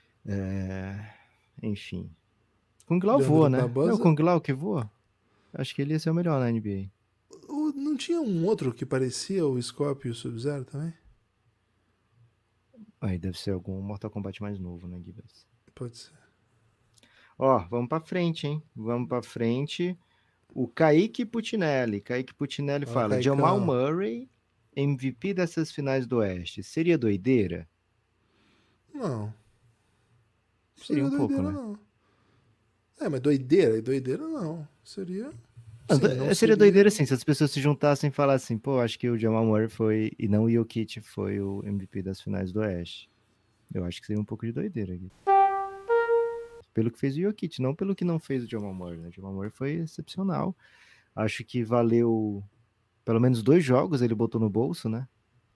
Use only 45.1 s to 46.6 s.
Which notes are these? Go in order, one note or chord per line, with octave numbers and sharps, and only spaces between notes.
G4
A#4